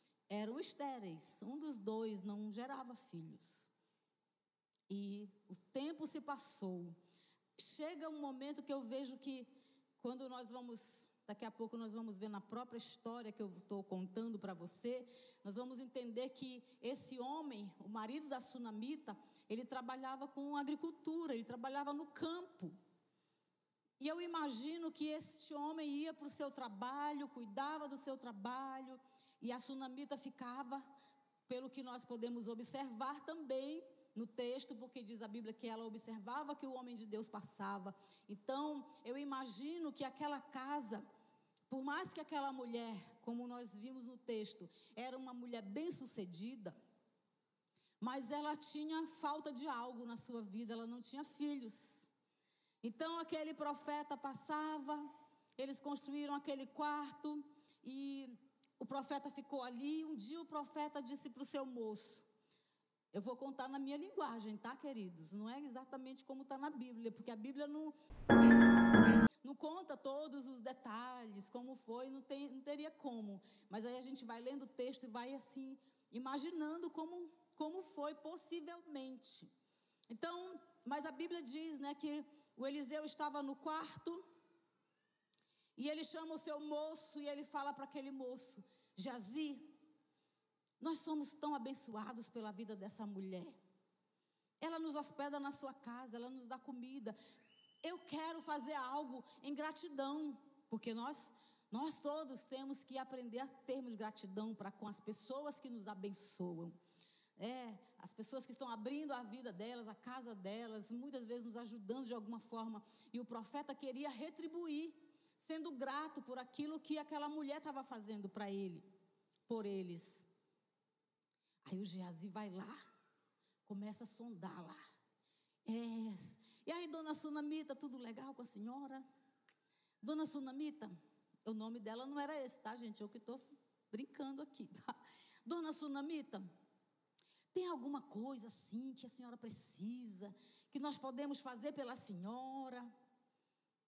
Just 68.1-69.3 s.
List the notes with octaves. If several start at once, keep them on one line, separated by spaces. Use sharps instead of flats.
B1 A#2 F#3 A#3 C#4 G#6
A6
G#6
G#6
B1 A2 F#3 A#3 G#6
G6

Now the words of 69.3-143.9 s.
não conta todos os detalhes, como foi, não, tem, não teria como. Mas aí a gente vai lendo o texto e vai assim, imaginando como, como foi possivelmente. Então, mas a Bíblia diz né, que o Eliseu estava no quarto e ele chama o seu moço e ele fala para aquele moço: Jazi, nós somos tão abençoados pela vida dessa mulher. Ela nos hospeda na sua casa, ela nos dá comida. Eu quero fazer algo em gratidão, porque nós nós todos temos que aprender a termos gratidão para com as pessoas que nos abençoam. É, as pessoas que estão abrindo a vida delas, a casa delas, muitas vezes nos ajudando de alguma forma. E o profeta queria retribuir, sendo grato por aquilo que aquela mulher estava fazendo para ele, por eles. Aí o Geazi vai lá, começa a sondar lá. É. E aí, dona Sunamita, tudo legal com a senhora? Dona Sunamita, o nome dela não era esse, tá, gente? Eu que estou brincando aqui, tá? Dona Sunamita, tem alguma coisa assim que a senhora precisa, que nós podemos fazer pela senhora?